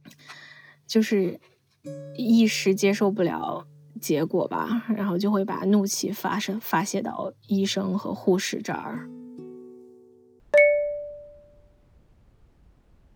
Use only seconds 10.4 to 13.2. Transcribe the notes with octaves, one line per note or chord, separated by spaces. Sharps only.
D5 C#7